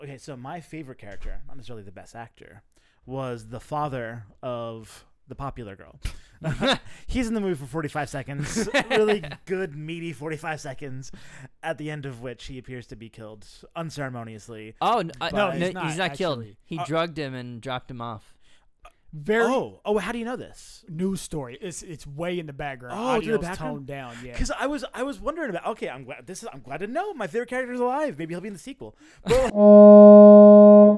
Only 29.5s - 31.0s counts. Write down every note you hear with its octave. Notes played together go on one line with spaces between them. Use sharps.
G#3